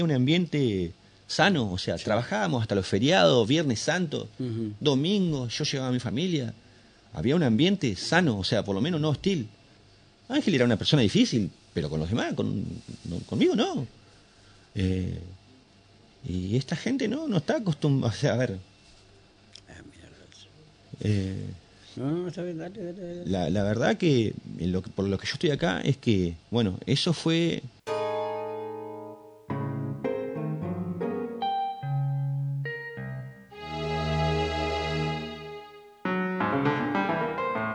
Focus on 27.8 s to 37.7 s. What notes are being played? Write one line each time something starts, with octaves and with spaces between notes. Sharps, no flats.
A2 D#4 G#4
D2 A2 C#3 G#3 B5
C4 G#4 A#4 C5
D#3 A3
G2 F3 F#3
G3 A#3 B3 C#4 G#4 A#4
G5
C#3
A#4
C2
D#2 G#4 E5
F#3
G#2
C#3
D3
A#2
G3
E3
A#3
C5
A2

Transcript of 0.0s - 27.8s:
un ambiente sano, o sea, trabajábamos hasta los feriados, Viernes Santo, domingo, yo llevaba a mi familia. Había un ambiente sano, o sea, por lo menos no hostil. Ángel era una persona difícil, pero con los demás, con, conmigo no. Eh, y esta gente no, no está acostumbrada, o sea, a ver. Ah, eh, no, está bien, dale, dale, La, la, verdad que, lo por lo que yo estoy acá es que, bueno, eso fue